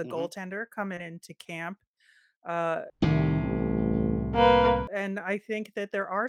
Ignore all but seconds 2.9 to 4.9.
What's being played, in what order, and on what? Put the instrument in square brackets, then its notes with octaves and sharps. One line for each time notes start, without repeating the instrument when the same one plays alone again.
[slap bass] C2 A2 C3 [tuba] D#3
[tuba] A1
[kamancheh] A#3 B4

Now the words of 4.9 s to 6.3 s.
and I think that there are